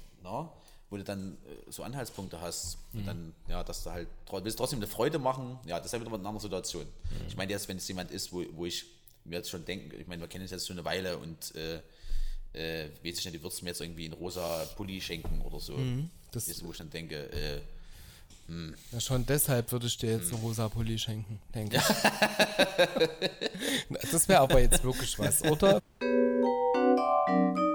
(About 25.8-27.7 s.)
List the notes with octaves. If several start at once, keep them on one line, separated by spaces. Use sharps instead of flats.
B3 G4 G#4 B4 C#5
B4 G5 A#5
C4 D4 F#4 B4 C#5 F#5
D5 E5 F#5 G5 C6 D6
F#3 C4 D4 A#4 D5
D#4 D5 D#6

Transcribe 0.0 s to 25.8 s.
ne? Wo du dann äh, so Anhaltspunkte hast, Mhm. und dann, ja, dass du halt willst trotzdem eine Freude machen, ja, das ist ja wieder mal eine andere Situation. Mhm. Ich meine, jetzt, wenn es jemand ist, wo, wo ich mir jetzt schon denke, ich meine, wir kennen uns jetzt schon eine Weile und äh, äh, weiß ich nicht, du würdest mir jetzt irgendwie einen rosa Pulli schenken oder so. Mhm. das- ist, wo ich dann denke, äh, Ja, schon deshalb würde ich dir jetzt einen rosa Pulli schenken, denke ich. das wäre aber jetzt wirklich was, oder?